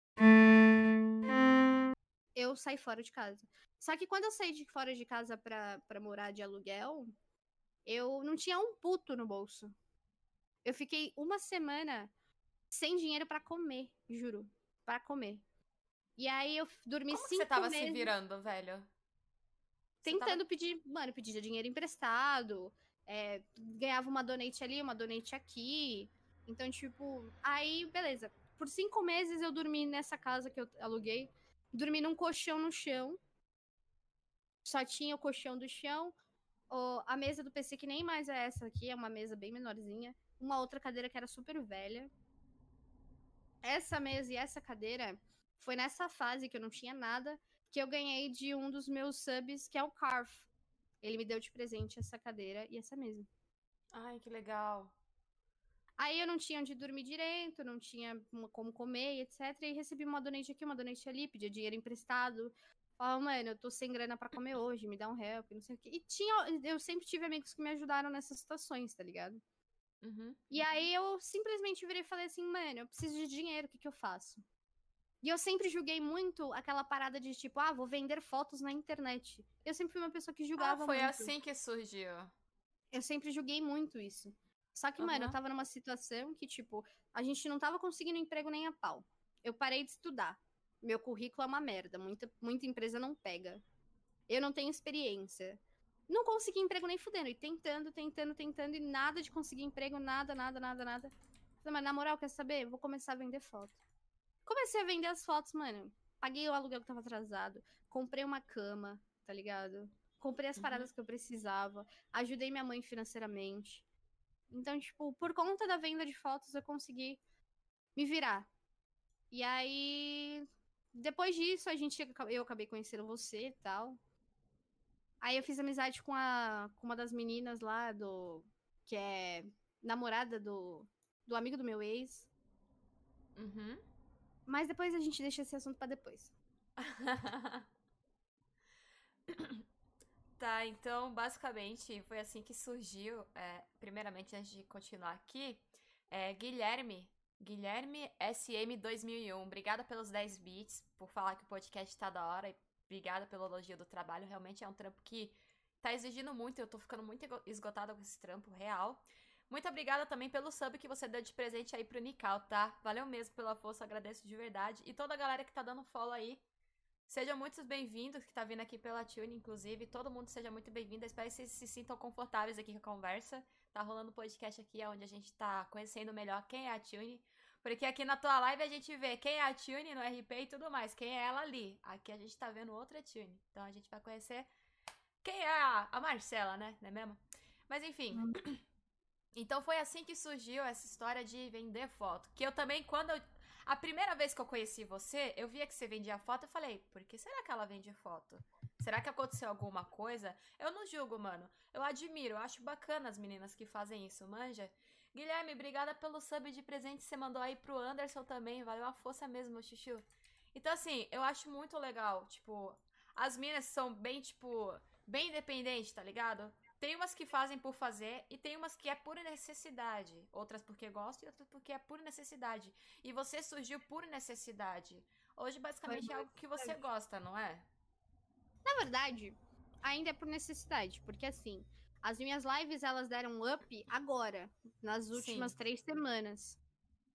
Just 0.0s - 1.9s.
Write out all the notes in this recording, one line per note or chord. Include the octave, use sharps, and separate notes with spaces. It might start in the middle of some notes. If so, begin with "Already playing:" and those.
A3
C4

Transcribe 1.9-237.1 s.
eu saí fora de casa. Só que quando eu saí de fora de casa pra, pra morar de aluguel, eu não tinha um puto no bolso. Eu fiquei uma semana sem dinheiro para comer, juro. para comer. E aí eu dormi Como cinco você tava meses... se virando, velho? Tentando tava... pedir, mano, pedir dinheiro emprestado. É, ganhava uma donate ali, uma donate aqui. Então, tipo, aí, beleza por cinco meses eu dormi nessa casa que eu aluguei. Dormi num colchão no chão. Só tinha o colchão do chão. a mesa do PC, que nem mais é essa aqui, é uma mesa bem menorzinha. Uma outra cadeira que era super velha. Essa mesa e essa cadeira foi nessa fase que eu não tinha nada que eu ganhei de um dos meus subs, que é o Carf. Ele me deu de presente essa cadeira e essa mesa. Ai, que legal. Aí eu não tinha onde dormir direito, não tinha como comer, etc. E recebi uma donate aqui, uma donate ali, pedia dinheiro emprestado. Falava, mano, eu tô sem grana para comer hoje, me dá um help, não sei o quê. E tinha, eu sempre tive amigos que me ajudaram nessas situações, tá ligado? Uhum. E aí eu simplesmente virei e falei assim, mano, eu preciso de dinheiro, o que, que eu faço? E eu sempre julguei muito aquela parada de tipo, ah, vou vender fotos na internet. Eu sempre fui uma pessoa que julgava ah, foi muito. assim que surgiu. Eu sempre julguei muito isso. Só que, uhum. mano, eu tava numa situação que, tipo, a gente não tava conseguindo emprego nem a pau. Eu parei de estudar. Meu currículo é uma merda. Muita, muita empresa não pega. Eu não tenho experiência. Não consegui emprego nem fudendo. E tentando, tentando, tentando. E nada de conseguir emprego, nada, nada, nada, nada. Falei, mas na moral, quer saber? Vou começar a vender foto. Comecei a vender as fotos, mano. Paguei o aluguel que tava atrasado. Comprei uma cama, tá ligado? Comprei as uhum. paradas que eu precisava. Ajudei minha mãe financeiramente. Então, tipo, por conta da venda de fotos, eu consegui me virar. E aí, depois disso, a gente, eu acabei conhecendo você e tal. Aí eu fiz amizade com, a, com uma das meninas lá do. que é namorada do, do amigo do meu ex. Uhum. Mas depois a gente deixa esse assunto para depois. Tá, então basicamente foi assim que surgiu. É, primeiramente, antes de continuar aqui, é, Guilherme, Guilherme SM2001, obrigada pelos 10 bits, por falar que o podcast tá da hora e obrigada pelo elogio do trabalho. Realmente é um trampo que tá exigindo muito, eu tô ficando muito esgotada com esse trampo real. Muito obrigada também pelo sub que você deu de presente aí pro Nical, tá? Valeu mesmo pela força, agradeço de verdade. E toda a galera que tá dando follow aí, sejam muito bem-vindos, que tá vindo aqui pela Tune, inclusive. Todo mundo seja muito bem-vindo. Espero que vocês se sintam confortáveis aqui com a conversa. Tá rolando um podcast aqui onde a gente tá conhecendo melhor quem é a Tune. Porque aqui na tua live a gente vê quem é a Tune no RP e tudo mais, quem é ela ali. Aqui a gente tá vendo outra Tune. Então a gente vai conhecer quem é a, a Marcela, né? Não é mesmo? Mas enfim. Hum. Então foi assim que surgiu essa história de vender foto. Que eu também, quando eu. A primeira vez que eu conheci você, eu via que você vendia foto, eu falei, por que será que ela vende foto? Será que aconteceu alguma coisa? Eu não julgo, mano. Eu admiro, eu acho bacana as meninas que fazem isso, manja? Guilherme, obrigada pelo sub de presente que você mandou aí pro Anderson também. Valeu a força mesmo, Chuchu. Então, assim, eu acho muito legal. Tipo, as minas são bem, tipo, bem independentes, tá ligado? Tem umas que fazem por fazer e tem umas que é por necessidade. Outras porque gostam e outras porque é por necessidade. E você surgiu por necessidade. Hoje, basicamente, é algo que você gosta, não é? Na verdade, ainda é por necessidade. Porque, assim, as minhas lives, elas deram up agora. Nas últimas Sim. três semanas.